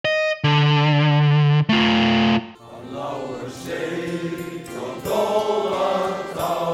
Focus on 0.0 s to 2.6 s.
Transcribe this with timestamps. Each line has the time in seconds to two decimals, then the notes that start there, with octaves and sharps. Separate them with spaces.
0.05 D#5
0.44 D3
1.69 A3 F4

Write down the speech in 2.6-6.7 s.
Lauwerzee tot